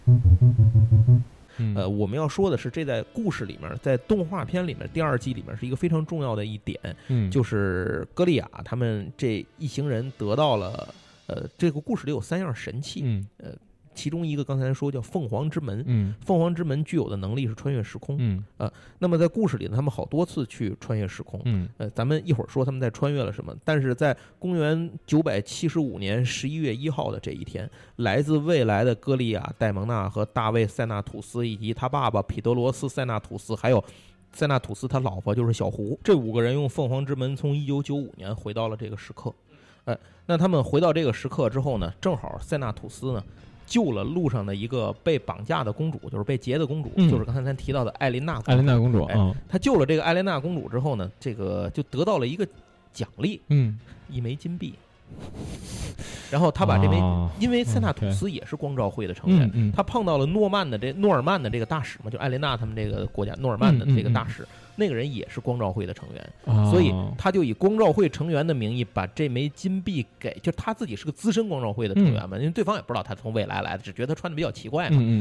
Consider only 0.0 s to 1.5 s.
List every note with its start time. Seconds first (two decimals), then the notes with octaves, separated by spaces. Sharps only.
0.07 B2
0.24 F#2
0.41 B2
0.58 A2
0.74 A2
0.91 A2
1.07 B2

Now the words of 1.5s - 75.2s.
嗯呃，我们要说的是，这在故事里面，在动画片里面第二季里面是一个非常重要的一点，嗯就是歌利亚他们这一行人得到了。呃，这个故事里有三样神器，嗯其中一个刚才说叫凤凰之门，嗯。凤凰之门具有的能力是穿越时空。嗯。那么在故事里呢，他们好多次去穿越时空，嗯。呃，咱们一会儿说他们在穿越了什么，但是在公元九百七十五年十一月一号的这一天，来自未来的歌利亚、戴蒙娜和大卫·塞纳吐斯，以及他爸爸彼得罗斯·塞纳吐斯，还有塞纳吐斯他老婆就是小胡，这五个人用凤凰之门从一九九五年回到了这个时刻。哎，那他们回到这个时刻之后呢，正好塞纳吐斯呢，救了路上的一个被绑架的公主，就是被劫的公主，嗯。就是刚才咱提到的艾琳娜公主。艾琳娜公主，他救了这个艾琳娜公主之后呢，这个就得到了一个奖励，嗯，一枚金币。然后他把这枚，啊因为塞纳吐斯也是光照会的成员，嗯嗯，他碰到了诺曼的这诺尔曼的这个大使嘛，就艾琳娜他们这个国家诺尔曼的这个大使，那个人也是光照会的成员，啊所以他就以光照会成员的名义把这枚金币给，就他自己是个资深光照会的成员嘛，因为对方也不知道他从未来来的，只觉得他穿的比较奇怪嘛，